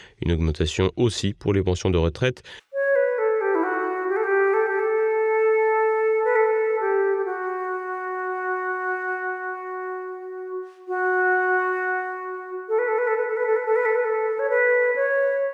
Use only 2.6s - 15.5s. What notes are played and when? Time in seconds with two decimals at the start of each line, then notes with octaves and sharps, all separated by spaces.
2.73 C#5
2.96 B4
3.18 A4
3.41 G4
3.55 E4
3.63 F#4
4.09 G4
4.16 A4
4.24 G4
4.54 A4
4.67 G4
4.79 A4
6.24 B4
6.36 A4
6.80 G4
7.18 G4
7.25 F#4
10.88 F#4
12.69 A4
12.79 B4
12.88 A4
12.98 B4
13.08 A4
13.17 B4
13.27 A4
13.37 B4
13.46 A4
13.56 B4
13.66 A4
13.76 B4
13.85 A4
13.95 B4
14.05 A4
14.39 C#5
14.50 B4
14.96 C#5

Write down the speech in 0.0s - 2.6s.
Une augmentation aussi pour les pensions de retraite,